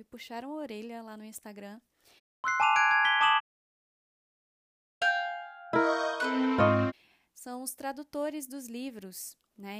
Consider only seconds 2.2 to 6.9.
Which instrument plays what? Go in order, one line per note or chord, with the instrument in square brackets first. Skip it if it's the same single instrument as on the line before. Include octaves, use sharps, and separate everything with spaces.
[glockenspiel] C6 E6 F#6 C7
G#5 A5 D6 D#7 F7
A5 F#6 G#6 D7
G#6
B6 G7
A5 D6 D#6 E7 F#7
[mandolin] F5 G5 G#5
[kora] E4 A#4 [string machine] D#5 C#6 G6
[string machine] C4 [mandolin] A4 B4 F#6
[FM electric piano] G#2 [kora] F4 C#5 D#5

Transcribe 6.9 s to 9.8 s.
são os tradutores dos livros, né?